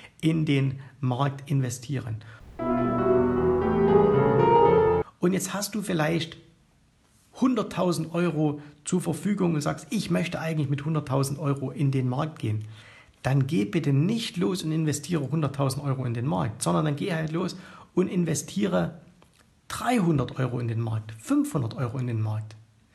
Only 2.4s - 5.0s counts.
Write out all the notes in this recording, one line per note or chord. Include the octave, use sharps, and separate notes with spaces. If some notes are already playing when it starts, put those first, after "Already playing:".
B2 E4
F4
E4
G3
F#4
E2
E3 F#4
A3 G4
G2 G#4
C#3 A4
F3 A#4
G#4
F2 A4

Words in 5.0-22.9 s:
und jetzt hast du vielleicht 100.000 Euro zur Verfügung und sagst, ich möchte eigentlich mit 100.000 Euro in den Markt gehen, dann geh bitte nicht los und investiere 100.000 Euro in den Markt, sondern dann geh halt los und investiere 300 Euro in den Markt, 500 Euro in den Markt.